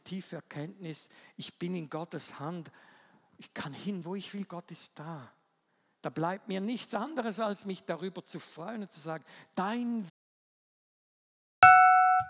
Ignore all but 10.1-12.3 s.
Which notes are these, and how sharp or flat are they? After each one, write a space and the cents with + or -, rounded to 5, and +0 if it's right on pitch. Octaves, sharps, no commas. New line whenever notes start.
F#5 +0 E6 +15